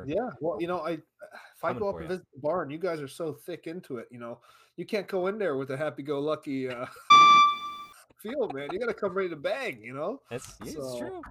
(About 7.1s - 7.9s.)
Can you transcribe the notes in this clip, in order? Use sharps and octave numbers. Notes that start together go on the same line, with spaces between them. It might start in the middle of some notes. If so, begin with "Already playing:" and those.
Already playing: D6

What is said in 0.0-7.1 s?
yeah well you know i if i go up and visit the barn, you guys are so thick into it you know you can't go in there with a happy-go-lucky uh